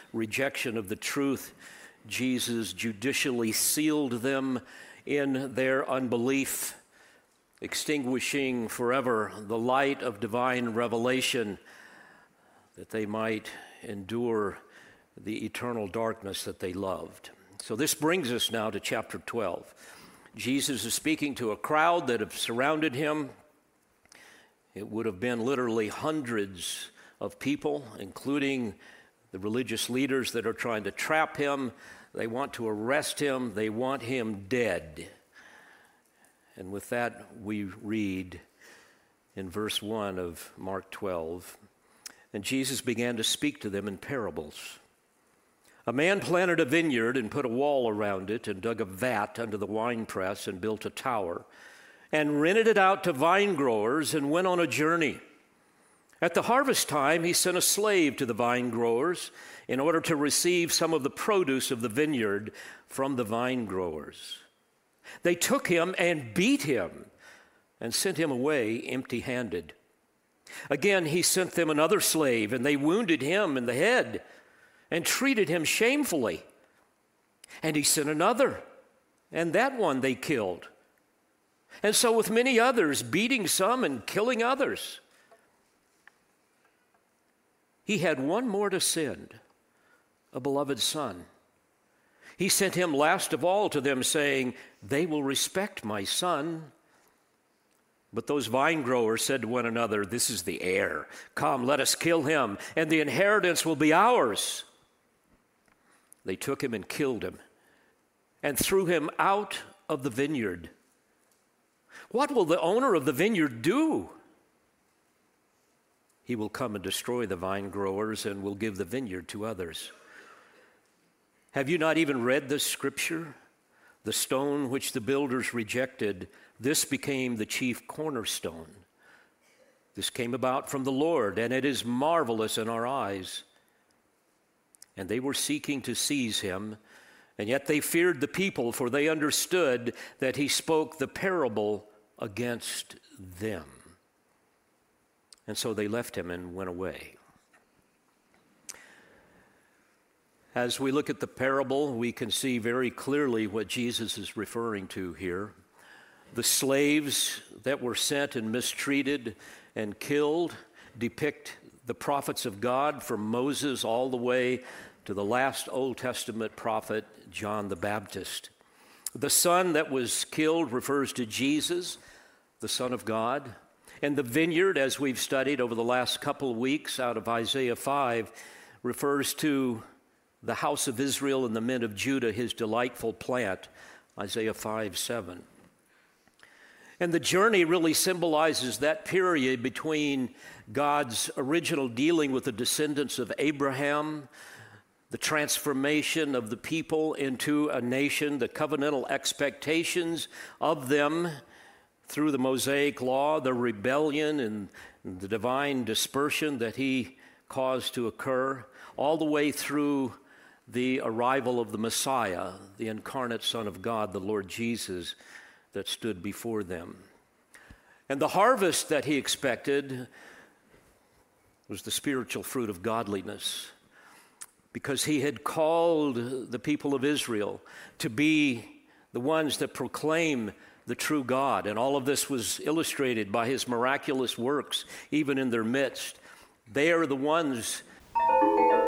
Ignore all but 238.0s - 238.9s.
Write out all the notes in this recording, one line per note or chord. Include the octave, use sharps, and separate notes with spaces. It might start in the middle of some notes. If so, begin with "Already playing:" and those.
E5 A#5
C5 A5
D#4 E4 G#4 C6
B4 F5 G5 A5
A#4 C5 D#5 E5 B5